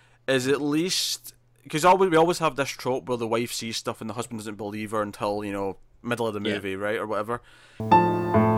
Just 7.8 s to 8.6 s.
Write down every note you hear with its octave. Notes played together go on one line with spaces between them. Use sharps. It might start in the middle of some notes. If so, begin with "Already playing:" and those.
Already playing: A2
F3 A5
A2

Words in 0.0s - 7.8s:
is at least because always we always have this trope where the wife sees stuff and the husband doesn't believe her until you know middle of the Yeah. movie, right, or whatever.